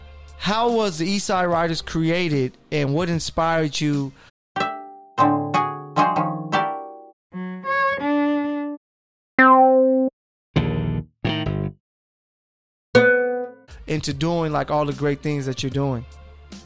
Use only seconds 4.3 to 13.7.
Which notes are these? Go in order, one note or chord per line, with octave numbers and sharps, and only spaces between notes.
G4 E5
A2 D3 G#3 C4 C5
F#4 G#4 F#5 G#5
F3 G3 G#3 F#4 G#4 C5
D#3 F3 C#4
E4 F#4 G4 A#4 D5 A5
F#3
C#5
D4
C4
A#1 D#2 D3
A2 D3 D#3
G1
B3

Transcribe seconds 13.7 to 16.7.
into doing like all the great things that you're doing.